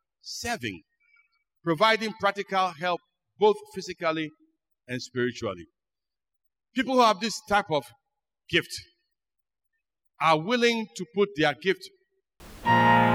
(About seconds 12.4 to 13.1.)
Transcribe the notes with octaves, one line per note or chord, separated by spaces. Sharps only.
A#2 F3 G#3 A#5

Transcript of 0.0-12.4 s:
serving, providing practical help both physically and spiritually. People who have this type of gift are willing to put their gift